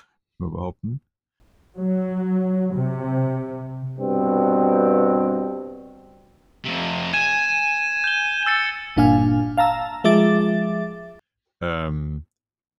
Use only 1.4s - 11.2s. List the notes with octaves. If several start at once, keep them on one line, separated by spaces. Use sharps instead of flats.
F#3
C3
G2 B2 C4
F2 C3
G#5 G#6 D#7 E7
G6 G7
E6 A6 C#7
G1 A#2 D4 F5 G#5 F6
F5 A5 A#5 E6
F3 G#3 E5 D6 A6